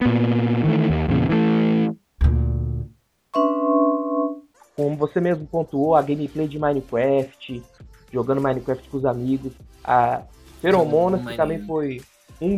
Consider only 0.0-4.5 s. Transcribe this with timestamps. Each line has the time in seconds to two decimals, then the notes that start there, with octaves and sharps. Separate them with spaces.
0.01 A#2 B3
0.64 D#3 E3 A3
0.90 D#2
1.08 E2 A#2 C#3
1.29 E3 A3
2.21 D2 A#2
3.34 C#4 D4 B4 E5 C6 C#6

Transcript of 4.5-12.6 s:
como você mesmo pontuou, a gameplay de Minecraft, jogando Minecraft com os amigos, a Feromonas, que também foi um